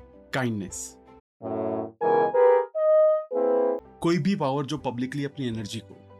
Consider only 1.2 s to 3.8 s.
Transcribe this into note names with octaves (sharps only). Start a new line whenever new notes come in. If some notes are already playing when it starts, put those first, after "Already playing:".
F#2 A2
C#2 B2 E3 G#3 A#4 G#5
G4 G#4 A#4 B4
D#5
A#3 C4 E4 G#4 B4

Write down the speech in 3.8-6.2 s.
कोई भी पावर जो पब्लिकली अपनी एनर्जी को